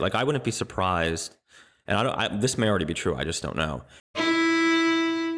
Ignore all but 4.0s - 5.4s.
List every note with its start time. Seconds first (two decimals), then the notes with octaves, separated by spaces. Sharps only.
4.16 E4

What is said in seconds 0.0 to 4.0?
Like, I wouldn't be surprised, and I don't. I, this may already be true. I just don't know